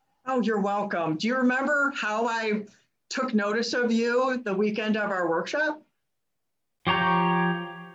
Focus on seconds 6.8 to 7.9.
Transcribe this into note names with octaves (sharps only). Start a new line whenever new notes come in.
F3 G4 C#5 A#5 G6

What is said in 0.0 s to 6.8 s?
Oh, you're welcome. Do you remember how I took notice of you the weekend of our workshop?